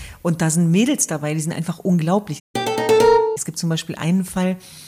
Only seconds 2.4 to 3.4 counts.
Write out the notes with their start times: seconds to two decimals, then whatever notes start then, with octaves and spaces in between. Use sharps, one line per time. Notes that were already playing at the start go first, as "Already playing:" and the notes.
2.55 G4
2.66 A4
2.78 D#4
2.89 A4
3.00 A#4